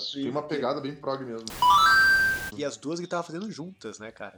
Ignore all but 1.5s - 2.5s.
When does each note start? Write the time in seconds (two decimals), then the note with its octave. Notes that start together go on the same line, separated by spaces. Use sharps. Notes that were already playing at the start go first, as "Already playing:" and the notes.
1.62 B5
1.70 D6
1.78 E6
1.86 G6